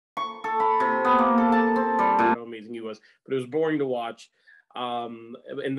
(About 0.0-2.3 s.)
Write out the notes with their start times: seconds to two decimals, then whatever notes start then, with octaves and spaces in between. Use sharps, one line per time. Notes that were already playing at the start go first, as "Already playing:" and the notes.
0.17 C#6
0.44 A4
0.60 B5
0.80 C3
1.05 B3
1.18 A#3
1.38 A4
1.52 A5
1.76 C4
1.99 G3
2.19 A#2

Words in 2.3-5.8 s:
how amazing he was, but it was boring to watch. Um, and